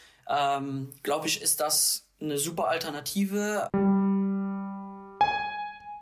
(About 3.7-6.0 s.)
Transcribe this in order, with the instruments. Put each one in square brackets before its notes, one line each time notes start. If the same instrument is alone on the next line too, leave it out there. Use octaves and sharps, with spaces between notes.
[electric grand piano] G3
G#5